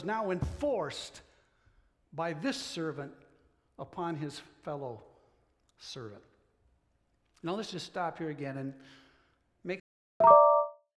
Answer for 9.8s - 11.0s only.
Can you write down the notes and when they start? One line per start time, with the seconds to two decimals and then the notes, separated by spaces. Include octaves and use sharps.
10.20 E5
10.24 A#5
10.27 D6
10.30 D5